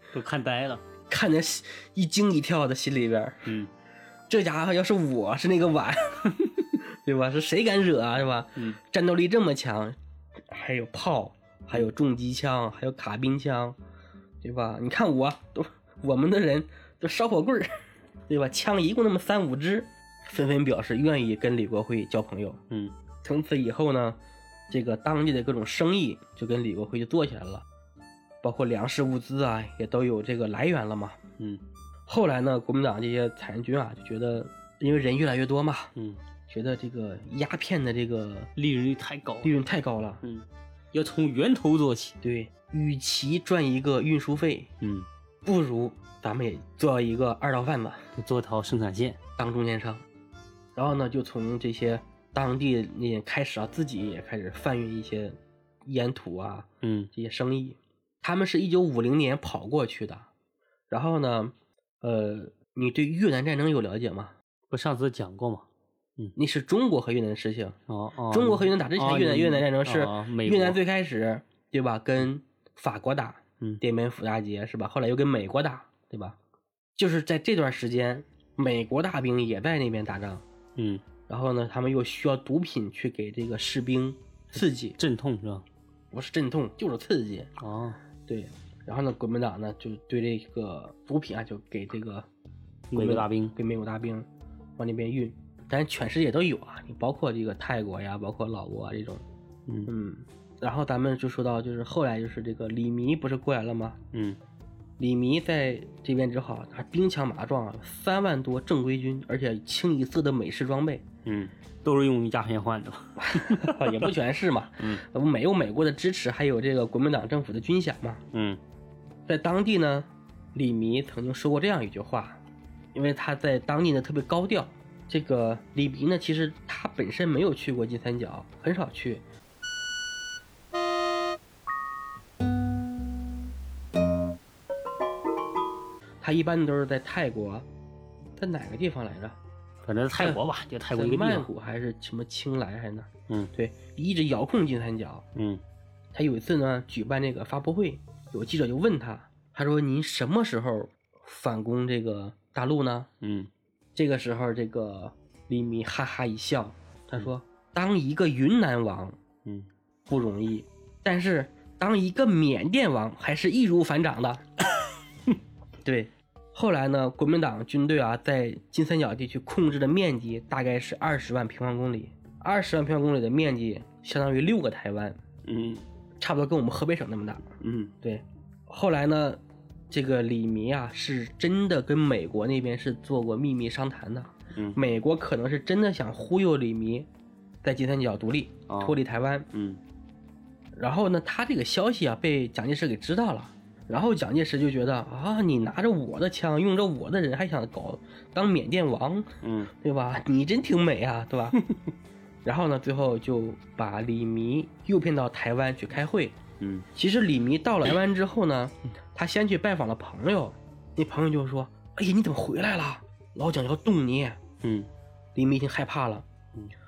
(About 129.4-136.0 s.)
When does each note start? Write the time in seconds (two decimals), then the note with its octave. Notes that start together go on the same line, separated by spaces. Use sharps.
129.63 F#6
130.74 F4 D#5
131.67 C#6 D#6 A#6
132.40 B1 G2 B3
132.98 C2
133.94 F2 D#5
134.70 C#5
134.85 B4 C6
135.00 F#4 D#5 F5 G#5 C6 D6
135.25 E4 F#4 A4 A#4
135.37 G#5 C6 C#6
135.55 F#4 A5 B5 D6 D#6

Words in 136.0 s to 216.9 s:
他一般都是在泰国，在哪个地方来着？反正泰国吧，就泰国曼。谷还是什么青莱还是哪儿？嗯对，一直遥控金三角。嗯他有一次呢举办这个发布会，有记者就问他，他说：“您什么时候反攻这个大陆呢嗯？”这个时候，这个李米哈哈一笑，他说：“当一个云南王嗯，不容易，但是当一个缅甸王还是易如反掌的。”对，后来呢，国民党军队啊，在金三角地区控制的面积大概是二十万平方公里，二十万平方公里的面积相当于六个台湾，嗯差不多跟我们河北省那么大。嗯对，后来呢，这个李弥啊，是真的跟美国那边是做过秘密商谈的。嗯美国可能是真的想忽悠李弥在金三角独立，哦脱离台湾。嗯然后呢，他这个消息啊被蒋介石给知道了，然后蒋介石就觉得啊，你拿着我的枪，用着我的人，还想搞当缅甸王，嗯对吧？你真挺美啊，对吧？然后呢，最后就把李弥诱骗到台湾去开会。嗯其实李弥到了台湾之后呢，他先去拜访了朋友，那朋友就说：“哎呀，你怎么回来了？老蒋要动你。嗯”李弥已经害怕了，嗯